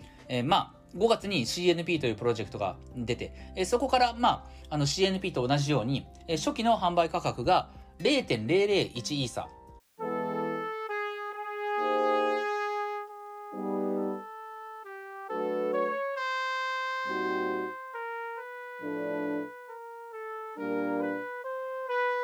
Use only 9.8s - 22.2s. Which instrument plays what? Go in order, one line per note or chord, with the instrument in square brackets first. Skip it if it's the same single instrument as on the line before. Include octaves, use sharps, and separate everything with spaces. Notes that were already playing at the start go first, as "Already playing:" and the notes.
[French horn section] E3 G#3 B3 [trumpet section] A4
[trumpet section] G#4
G#4
[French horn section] A#3 D#4 G4 C5
[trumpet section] G#4
[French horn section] G3 B3 D#4
[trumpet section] A4
G4
[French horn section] F#3 A3 D4 F#4 B4 [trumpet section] A4
[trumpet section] C#5
C5
[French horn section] A#2 G3 C4 D#4 F#4
[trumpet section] A#4
B4
[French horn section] A2 F3 A3 D4
[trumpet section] A#4
A4
[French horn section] A#2 G3 A#3 D4 [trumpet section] A#4
[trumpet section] B4
C5
B4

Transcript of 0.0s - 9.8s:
えー、まあ、5月に CNP というプロジェクトが出て、えー、そこから、まあ、あの CNP と同じように、え、初期の販売価格が0.001イーサ。